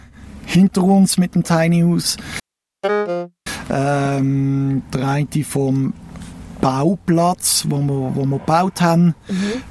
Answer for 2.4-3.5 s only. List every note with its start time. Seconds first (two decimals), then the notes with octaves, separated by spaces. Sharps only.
2.84 G3
2.89 G#3
3.08 F3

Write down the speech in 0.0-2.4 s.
hinter uns mit dem Tiny House.